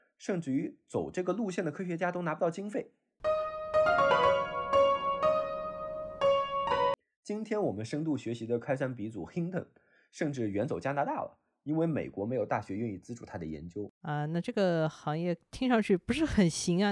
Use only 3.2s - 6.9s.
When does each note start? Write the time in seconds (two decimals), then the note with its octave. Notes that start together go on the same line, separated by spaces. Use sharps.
3.24 D#5 D#6
3.74 D#5 D#6
3.86 F5 F6
3.98 C#5 C#6
4.11 B4 B5
4.23 C#5 C#6
4.73 C#5 C#6
5.23 D#5 D#6
6.21 C#5 C#6
6.67 A#5
6.71 B4 B5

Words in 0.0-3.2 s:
甚至于走这个路线的科学家都拿不到经费。